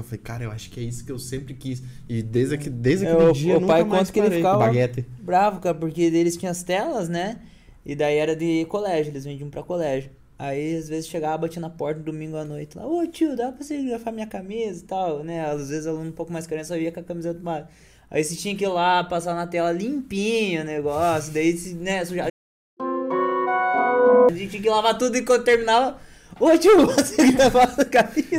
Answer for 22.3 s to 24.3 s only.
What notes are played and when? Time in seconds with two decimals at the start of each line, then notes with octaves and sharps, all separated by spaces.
22.80 C4 F4
23.10 F#3 E4 F#4 C#5
23.47 F#5
23.74 C#3 B3
24.05 G#3 A3 B3 C4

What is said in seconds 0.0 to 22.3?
Eu falei, cara, eu acho que é isso que eu sempre quis. E desde, que, desde É, aquele o- dia o nunca pai mais que ele ficava- Baguete. Bravo, cara, porque eles tinham as telas, né? E daí era de colégio, eles vendiam pra colégio. Aí às vezes chegava, batia na porta no domingo à noite lá, ô tio, dá pra serigrafar minha camisa e tal, né? Às vezes aluno um pouco mais criança ia com a camisa do bar. Aí você tinha que ir lá, passar na tela limpinho o negócio, daí né, a